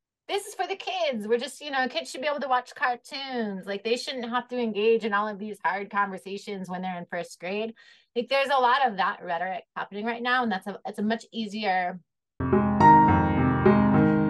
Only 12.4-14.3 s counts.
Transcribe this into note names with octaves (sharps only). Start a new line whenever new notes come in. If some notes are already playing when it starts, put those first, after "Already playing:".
Already playing: F2 C3
G#3
D#3 A#5
F2
C3
G#3
D#3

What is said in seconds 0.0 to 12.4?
this is for the kids. We're just, you know, kids should be able to watch cartoons. Like they shouldn't have to engage in all of these hard conversations when they're in first grade. Like there's a lot of that rhetoric happening right now. And that's a it's a much easier